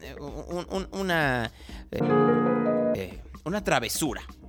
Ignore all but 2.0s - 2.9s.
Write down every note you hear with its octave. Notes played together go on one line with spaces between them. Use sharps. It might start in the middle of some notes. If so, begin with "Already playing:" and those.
Already playing: D3 F3 A#3
G#4
A#4
B4
D#5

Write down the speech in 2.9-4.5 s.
una travesura.